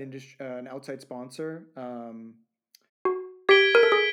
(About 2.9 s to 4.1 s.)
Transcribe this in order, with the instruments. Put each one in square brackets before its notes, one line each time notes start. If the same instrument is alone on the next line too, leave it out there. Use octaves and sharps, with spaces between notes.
[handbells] F#4
[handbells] G4 [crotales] G#6 B6 D7 G7
[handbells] A#4
A4
G#4